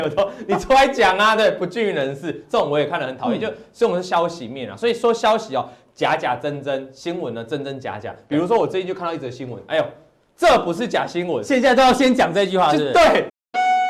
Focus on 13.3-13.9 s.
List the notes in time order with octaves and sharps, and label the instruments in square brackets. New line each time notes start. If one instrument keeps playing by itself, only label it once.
[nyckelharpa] F#5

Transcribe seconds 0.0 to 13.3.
有时候你出来讲啊，对，不具名人士这种我也看得很讨厌，就所以我们是消息面啊，所以说消息哦，假假真真，新闻呢真真假假。比如说我最近就看到一则新闻，哎呦。这不是假新闻，现在都要先讲这句话是是，对。